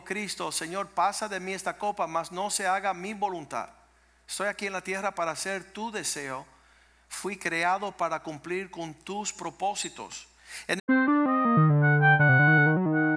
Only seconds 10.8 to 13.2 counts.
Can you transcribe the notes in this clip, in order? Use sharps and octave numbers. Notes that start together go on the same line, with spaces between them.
C4 C5
D4 D5
C4 D#5
A#3
D#3
D3
F#5
G5
D3 F#5
C3
D3
D#3
D3
D#3
F#3
D#3
F#5